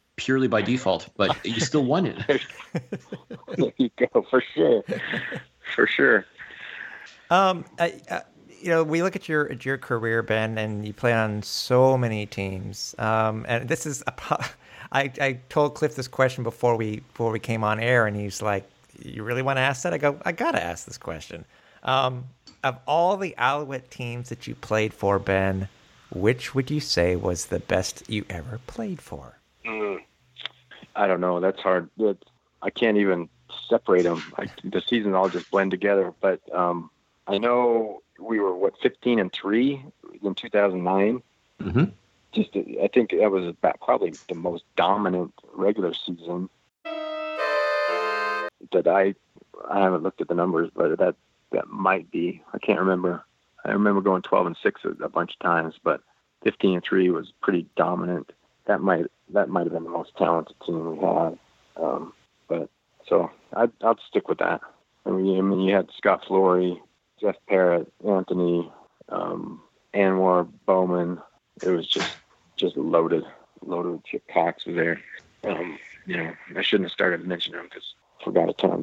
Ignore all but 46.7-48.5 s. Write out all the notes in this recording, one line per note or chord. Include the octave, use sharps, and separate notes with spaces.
D#4 E5
A4 B4 C5 D5 D#5
G#3 F4 A4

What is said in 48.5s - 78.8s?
that I. I haven't looked at the numbers, but that that might be. I can't remember. I remember going 12 and six a, a bunch of times, but 15 and three was pretty dominant. That might that might have been the most talented team we had. Um, so I'd, I'd stick with that. I mean, I mean, you had Scott Flory, Jeff Perrett, Anthony, um, Anwar Bowman. It was just just loaded, loaded. Chip Cox was there. Um, you know, I shouldn't have started mentioning them because I forgot a ton.